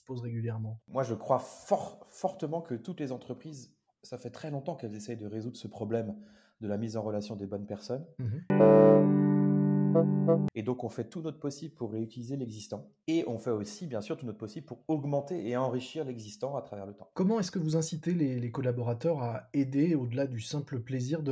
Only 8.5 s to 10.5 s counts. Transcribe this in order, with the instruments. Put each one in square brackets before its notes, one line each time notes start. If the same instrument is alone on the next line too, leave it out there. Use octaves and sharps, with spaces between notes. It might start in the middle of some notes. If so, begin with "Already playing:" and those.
Already playing: [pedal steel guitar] D3 G3 D4 F#4 B4
[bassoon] A2
E3
E3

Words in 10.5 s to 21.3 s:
Et donc, on fait tout notre possible pour réutiliser l'existant. Et on fait aussi, bien sûr, tout notre possible pour augmenter et enrichir l'existant à travers le temps. Comment est-ce que vous incitez les, collaborateurs à aider au-delà du simple plaisir de